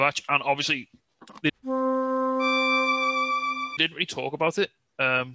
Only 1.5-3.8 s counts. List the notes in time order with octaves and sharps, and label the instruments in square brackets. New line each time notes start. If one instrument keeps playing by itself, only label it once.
[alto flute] C4
[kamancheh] D6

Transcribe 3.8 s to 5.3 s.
didn't really talk about it. Um,